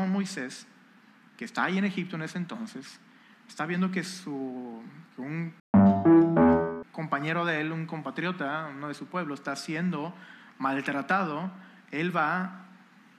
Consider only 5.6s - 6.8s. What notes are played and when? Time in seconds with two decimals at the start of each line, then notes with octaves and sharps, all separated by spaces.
5.74 G2
6.05 E3
6.36 E2